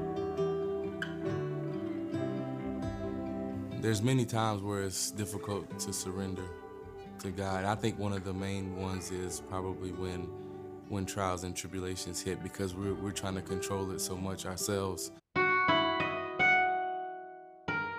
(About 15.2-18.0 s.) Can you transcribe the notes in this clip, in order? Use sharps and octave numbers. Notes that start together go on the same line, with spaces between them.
F#4
E4
D#5
F#5
A#4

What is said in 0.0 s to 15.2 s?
There's many times where it's difficult to surrender to God. I think one of the main ones is probably when when trials and tribulations hit because we're, we're trying to control it so much ourselves.